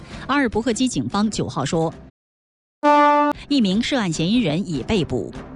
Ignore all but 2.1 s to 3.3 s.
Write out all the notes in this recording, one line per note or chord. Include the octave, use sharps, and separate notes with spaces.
D4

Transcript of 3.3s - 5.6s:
一名涉案嫌疑人已被捕，